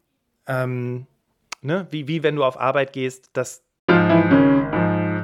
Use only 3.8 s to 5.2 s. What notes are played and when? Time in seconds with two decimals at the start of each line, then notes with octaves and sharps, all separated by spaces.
3.88 G#2 F3 F4
4.09 E3 E4
4.31 G#1 C#3 C#4
4.73 G#2 F3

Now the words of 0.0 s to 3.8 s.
ähm, ne, wie, wie wenn du auf Arbeit gehst, dass,